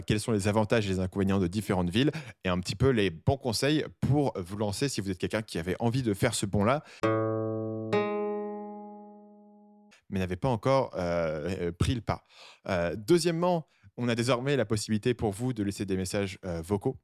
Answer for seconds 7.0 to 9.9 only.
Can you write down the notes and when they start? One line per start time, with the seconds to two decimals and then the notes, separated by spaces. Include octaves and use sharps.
7.03 A2
7.93 G#3